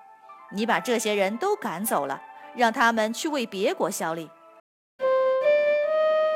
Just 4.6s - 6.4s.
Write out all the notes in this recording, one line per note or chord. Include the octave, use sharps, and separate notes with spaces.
C5
D5
D#5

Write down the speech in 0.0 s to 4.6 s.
你把这些人都赶走了，让他们去为别国效力，